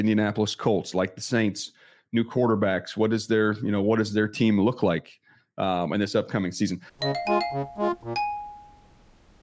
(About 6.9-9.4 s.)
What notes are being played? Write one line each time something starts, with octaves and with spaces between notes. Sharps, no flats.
C#3 D#5
F5
G#3 F4 G#5
F5
C#3
G#3 F4
A#2
G#5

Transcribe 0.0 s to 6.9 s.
Indianapolis Colts, like the Saints, new quarterbacks. What is their you know what does their team look like um, in this upcoming season?